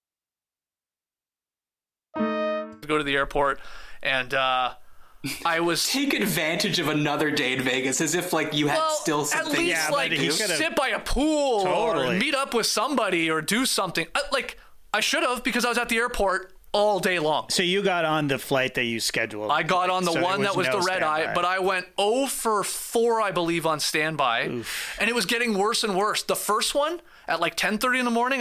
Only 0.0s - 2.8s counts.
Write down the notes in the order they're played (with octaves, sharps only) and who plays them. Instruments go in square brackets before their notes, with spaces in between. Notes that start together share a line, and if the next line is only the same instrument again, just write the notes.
[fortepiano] A3 D#4 [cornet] D#5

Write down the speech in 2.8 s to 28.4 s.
to go to the airport, and uh, I was Take advantage of another day in Vegas as if like you had well, still at something. least Yeah, like you he sit by a pool or Totally. meet up with somebody or do something. I, like I should have because I was at the airport all day long. So you got on the flight that you scheduled. I got on the so one there that was no the red eye, but I went 0 for 4, I believe, on standby. And it was getting worse and worse. The first one, at like 10.30 in the morning,